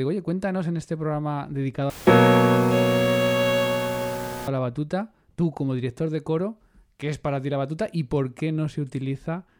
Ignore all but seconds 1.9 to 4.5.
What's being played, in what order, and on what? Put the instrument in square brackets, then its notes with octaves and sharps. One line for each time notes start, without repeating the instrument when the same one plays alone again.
[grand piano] B2 F#3 A#3 [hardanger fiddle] C#5
[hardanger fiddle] C#5